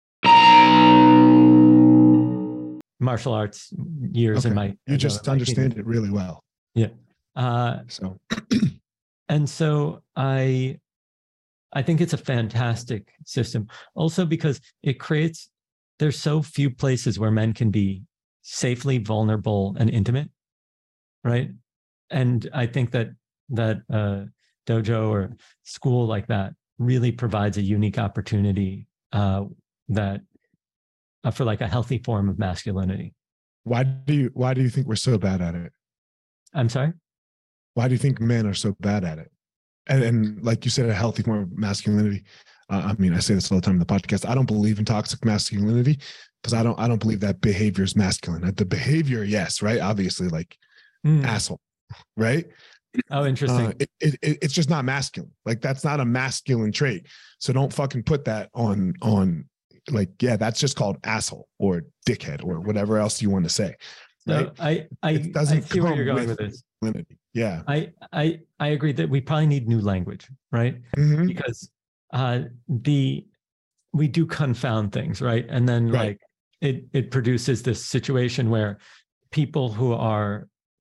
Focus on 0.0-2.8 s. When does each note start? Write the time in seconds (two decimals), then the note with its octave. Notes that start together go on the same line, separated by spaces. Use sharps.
0.24 B1 A#5